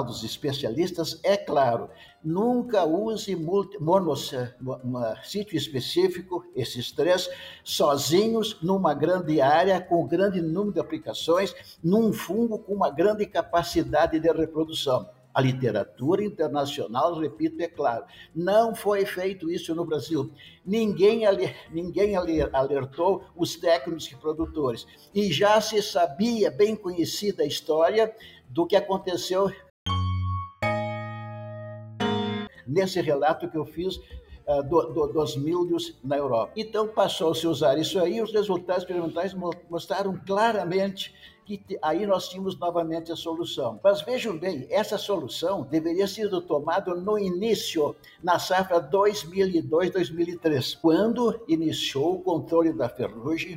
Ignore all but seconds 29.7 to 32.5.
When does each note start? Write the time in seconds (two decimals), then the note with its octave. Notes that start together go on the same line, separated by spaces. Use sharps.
29.86 F#2 C#6 G7
30.62 A2 D#5 G#5 C#7
32.00 G#2 A#3 F#7